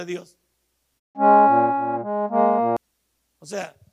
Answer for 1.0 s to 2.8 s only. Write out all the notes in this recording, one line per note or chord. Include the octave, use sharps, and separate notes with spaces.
G#3 C#4
A#2
A#2
G#3
G#3 A#3
A#2